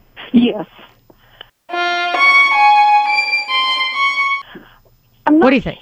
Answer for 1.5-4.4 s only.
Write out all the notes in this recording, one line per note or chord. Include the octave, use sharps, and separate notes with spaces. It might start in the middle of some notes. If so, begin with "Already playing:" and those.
F4
C#6
G#5
D7
C6
C#6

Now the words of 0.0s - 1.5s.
Yes.